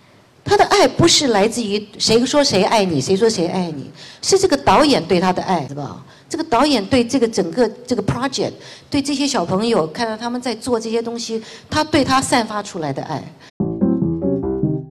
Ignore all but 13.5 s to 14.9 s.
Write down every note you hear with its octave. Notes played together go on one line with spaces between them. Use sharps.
A1
A2 F#3 C4
E2
C3 F#3 C#4
C2
C3 D#3